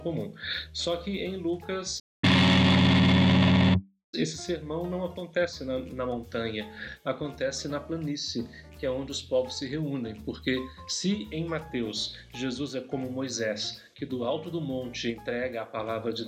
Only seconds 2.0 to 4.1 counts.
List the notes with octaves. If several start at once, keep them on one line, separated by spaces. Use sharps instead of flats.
F#2 C3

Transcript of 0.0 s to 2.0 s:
comum. Só que em Lucas,